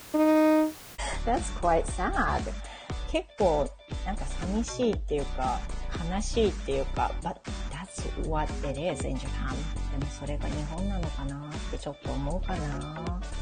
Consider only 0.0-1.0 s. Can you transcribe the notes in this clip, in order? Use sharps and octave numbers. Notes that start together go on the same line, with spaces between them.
D#4